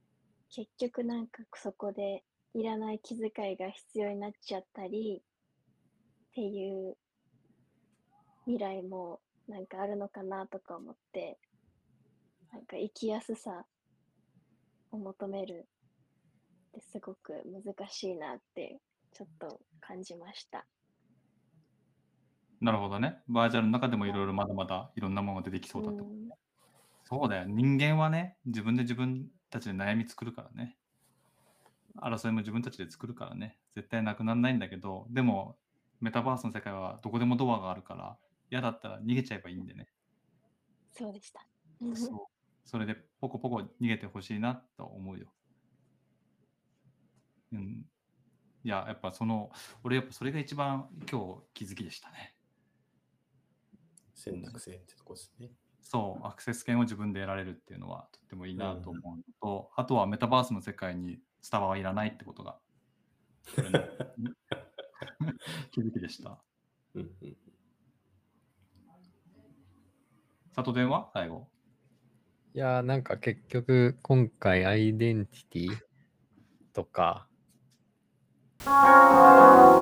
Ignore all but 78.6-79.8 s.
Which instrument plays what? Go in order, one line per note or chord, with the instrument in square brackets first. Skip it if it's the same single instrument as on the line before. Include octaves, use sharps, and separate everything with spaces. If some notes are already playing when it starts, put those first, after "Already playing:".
[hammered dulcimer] C#4
C4 F4 A#4 C#5
C#3 F3 B3 C4
C#4 D#4 F#4 C5
E3 F#3 G#3 B3
F#2 C4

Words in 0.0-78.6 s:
結局なんかそこでいらない気遣いが必要になっちゃったりっていう未来もなんかあるのかなとか思って、なんか生きやすさを求めるってすごく難しいなってちょっと感じました。なるほどね。バーチャルの中でもいろいろまだまだいろんなものが出てきそうだと。うんそうだよ。人間はね、自分で自分たちで悩み作るからね。争いも自分たちで作るからね。絶対なくならないんだけど、でも、メタバースの世界はどこでもドアがあるから、嫌だったら逃げちゃえばいいんでね。そうでした。そう。それでポコポコ逃げてほしいなと思うよ。うん。いや、やっぱその、俺やっぱそれが一番今日気づきでしたね。選択肢ってとこですね。そう、アクセス権を自分で得られるっていうのはとってもいいなと思うのと、あとはメタバースの世界にスタバはいらないってことが、気づきでした。うんうん。里電は？最後。いやーなんか結局今回アイデンティティとか